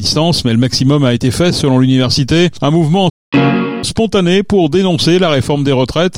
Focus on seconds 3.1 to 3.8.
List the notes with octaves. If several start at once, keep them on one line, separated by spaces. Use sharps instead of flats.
C#3 F#3 A#3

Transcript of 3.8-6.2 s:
spontané pour dénoncer la réforme des retraites